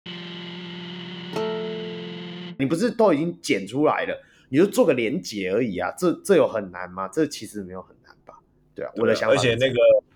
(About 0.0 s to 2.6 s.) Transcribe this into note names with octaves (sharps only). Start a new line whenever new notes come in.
F3 G3
A3 A#4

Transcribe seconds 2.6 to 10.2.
你不是都已经剪出来了？你就做个连结而已啊！这这有很难吗？这其实没有很难吧？对啊，对啊，我的想法。而且那个，